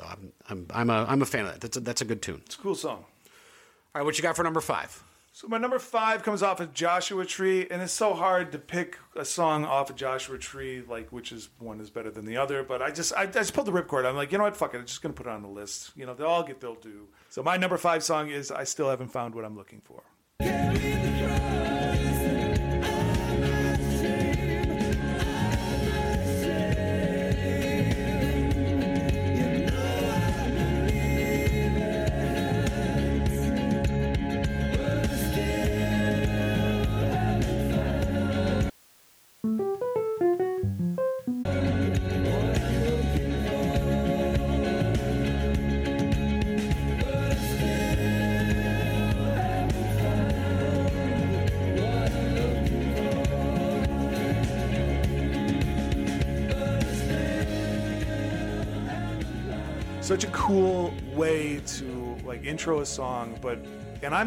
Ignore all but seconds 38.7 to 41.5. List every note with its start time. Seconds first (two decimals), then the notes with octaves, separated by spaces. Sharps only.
39.44 A3
39.59 G4
39.81 B4
39.96 A4
40.21 F4
40.40 F#4
40.63 G2
40.79 F3
40.98 C5
41.28 B3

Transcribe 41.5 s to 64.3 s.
Such a cool way to like intro a song but and i'm